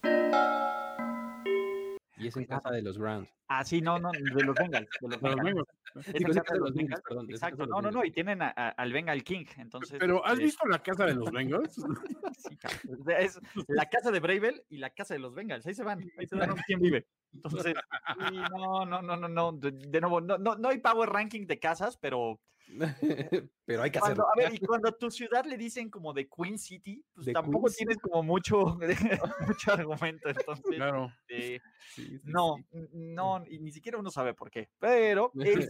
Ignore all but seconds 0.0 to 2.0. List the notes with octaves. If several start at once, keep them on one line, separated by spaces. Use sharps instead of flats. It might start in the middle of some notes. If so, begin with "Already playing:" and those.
A#3 D4 F4 D5 D#5 A#6
C#5 F#5 G#5 E6 F6
A#3
G4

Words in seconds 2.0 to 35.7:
Y es en casa de los Browns. Ah, sí, no, no, de los Bengals. De los Bengals. de los Bengals, perdón. Exacto, no, no, no, y tienen al Bengal King, entonces. Pero, ¿has este visto la casa de los Bengals? sí, es la casa de Bravel y la casa de los Bengals, ahí se van, ahí se van quién vive. Entonces, no, no, no, no, no, de, nuevo, no, no, no hay power ranking de casas, pero pero hay que hacerlo. A ver, y cuando a tu ciudad le dicen como de Queen City, pues tampoco tienes como mucho, mucho argumento. Entonces, claro. no, no, y ni siquiera uno sabe por qué. Pero